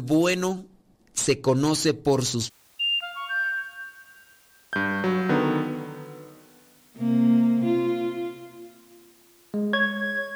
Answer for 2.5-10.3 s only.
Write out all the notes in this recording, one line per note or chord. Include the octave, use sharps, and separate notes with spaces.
F7
F5
C#6
G6
G2 G6
F#3
D3 D#3 B3
C3 A#3
F4
G#3
C#5 G#6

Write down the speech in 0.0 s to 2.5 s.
bueno se conoce por sus